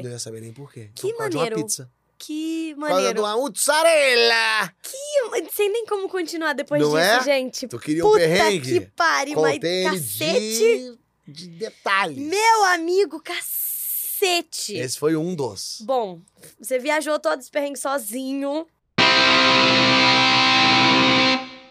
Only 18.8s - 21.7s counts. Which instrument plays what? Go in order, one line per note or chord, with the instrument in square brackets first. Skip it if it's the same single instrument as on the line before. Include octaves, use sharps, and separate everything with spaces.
[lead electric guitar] C4 E4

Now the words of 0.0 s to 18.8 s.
não ia saber nem por quê. Que maneiro. pizza. Que maneiro. uma mozzarella! Eu Não sei nem como continuar depois Não disso, é? gente. Tu queria um Puta perrengue? que pariu, mas cacete. De, de detalhes. Meu amigo, cacete. Esse foi um dos. Bom, você viajou todo esse perrengue sozinho.